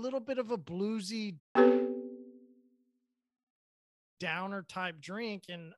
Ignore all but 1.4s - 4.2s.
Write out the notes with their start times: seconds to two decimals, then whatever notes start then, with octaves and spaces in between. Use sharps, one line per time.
1.55 B3 C4 G4 A4 B4 C#5